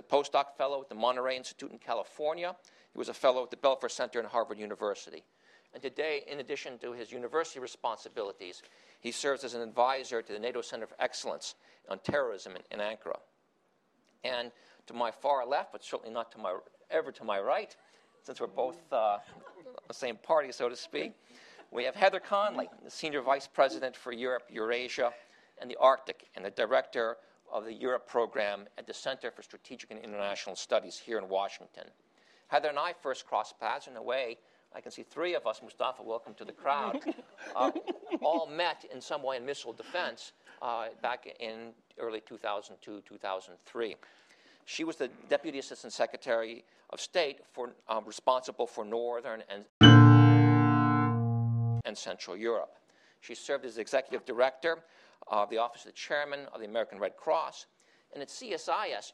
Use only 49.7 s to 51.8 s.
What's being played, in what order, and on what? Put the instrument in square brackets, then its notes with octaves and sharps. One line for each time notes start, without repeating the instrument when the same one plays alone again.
[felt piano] A#2 G6 [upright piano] D3 F#7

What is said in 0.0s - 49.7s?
a postdoc fellow at the Monterey Institute in California. He was a fellow at the Belfer Center in Harvard University. And today, in addition to his university responsibilities, he serves as an advisor to the NATO Center for Excellence on Terrorism in, in Ankara. And to my far left, but certainly not to my, ever to my right, since we're both uh, the same party, so to speak. We have Heather Conley, the Senior Vice President for Europe, Eurasia, and the Arctic, and the Director of the Europe Program at the Center for Strategic and International Studies here in Washington. Heather and I first crossed paths in a way. I can see three of us, Mustafa, welcome to the crowd, uh, all met in some way in missile defense uh, back in early 2002, 2003. She was the Deputy Assistant Secretary of State for, um, responsible for Northern and,